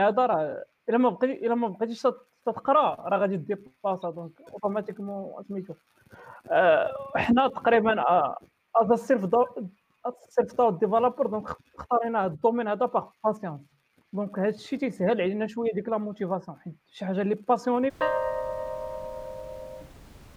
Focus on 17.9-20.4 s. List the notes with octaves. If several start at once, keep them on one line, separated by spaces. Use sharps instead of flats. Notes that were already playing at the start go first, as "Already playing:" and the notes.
C5 D5 D#5 A#5